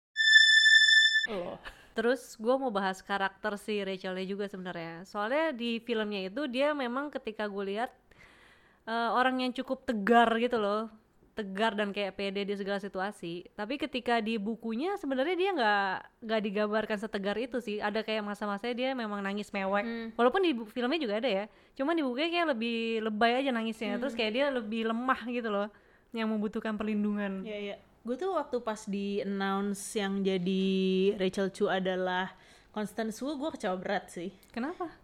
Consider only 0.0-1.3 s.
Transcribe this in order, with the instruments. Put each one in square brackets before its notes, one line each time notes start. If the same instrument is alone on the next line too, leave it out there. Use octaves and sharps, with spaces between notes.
[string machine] A6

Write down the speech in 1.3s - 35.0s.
lo Terus gua mau bahas karakter si Rachelnya juga sebenarnya. Soalnya di filmnya itu dia memang ketika gue lihat eh, orang yang cukup tegar gitu loh, tegar dan kayak pede di segala situasi. Tapi ketika di bukunya sebenarnya dia nggak nggak digambarkan setegar itu sih. Ada kayak masa-masanya dia memang nangis mewek. Hmm. Walaupun di filmnya juga ada ya. Cuman di bukunya kayak lebih lebay aja nangisnya. Terus kayak dia lebih lemah gitu loh, yang membutuhkan perlindungan. ya ya gue tuh waktu pas di announce yang jadi Rachel Chu adalah Constance Wu gue kecewa berat sih Kenapa?